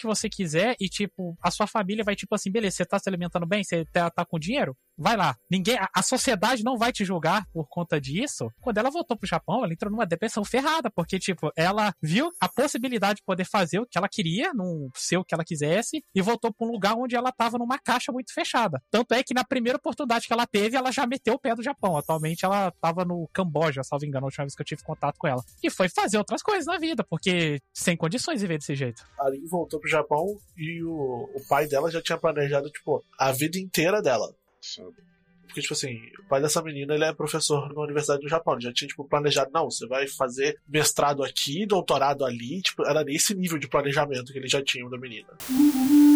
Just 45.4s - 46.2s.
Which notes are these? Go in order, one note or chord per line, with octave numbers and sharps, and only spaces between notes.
C4
D4
C4
D4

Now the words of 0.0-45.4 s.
que você quiser e, tipo, a sua família vai, tipo assim, beleza, você tá se alimentando bem, você tá, tá com dinheiro? Vai lá. Ninguém, a, a sociedade não vai te julgar por conta disso. Quando ela voltou pro Japão, ela entrou numa depressão ferrada, porque, tipo, ela viu a possibilidade de poder fazer o que ela queria, não ser o que ela quisesse, e voltou pra um lugar onde ela tava numa caixa muito fechada. Tanto é que na primeira oportunidade que ela teve, ela já meteu o pé do Japão. Atualmente ela tava no Camboja, salvo engano, a última vez que eu tive contato com ela. E foi fazer outras coisas na vida, porque sem condições de viver desse jeito. A Lin voltou pro Japão e o, o pai dela já tinha planejado, tipo, a vida inteira dela. Porque, tipo assim, o pai dessa menina, ele é professor na universidade do Japão. Ele já tinha, tipo, planejado, não, você vai fazer mestrado aqui, doutorado ali. Tipo, era nesse nível de planejamento que eles já tinham da menina.